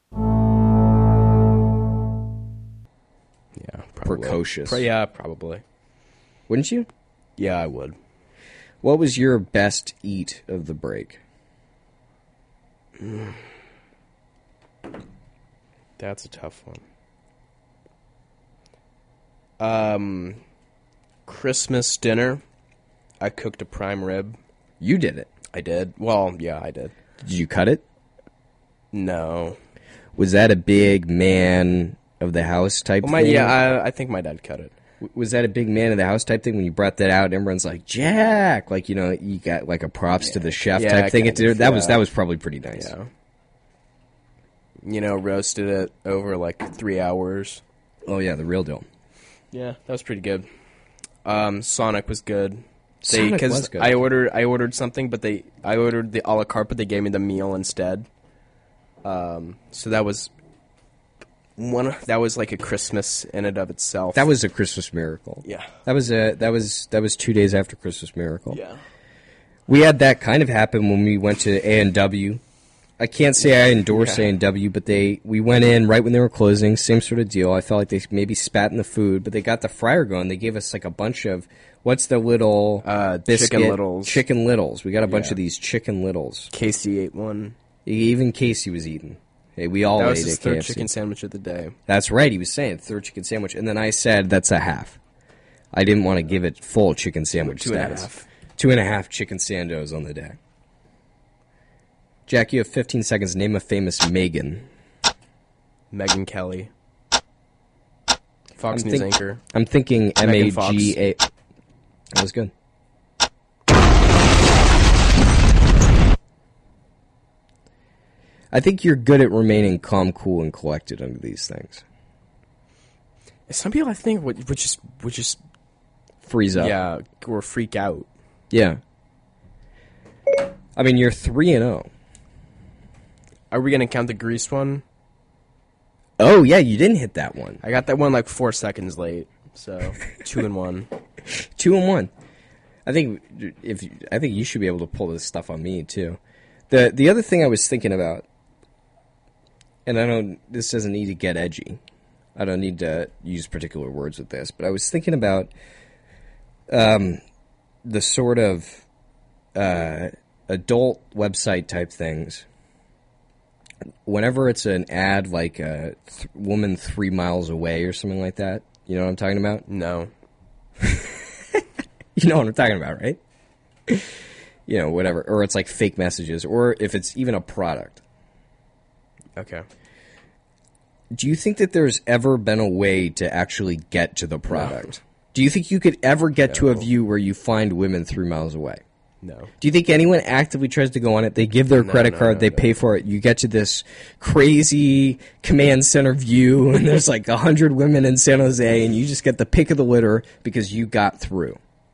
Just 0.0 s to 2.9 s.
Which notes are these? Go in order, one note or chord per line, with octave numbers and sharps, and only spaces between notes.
A1 A3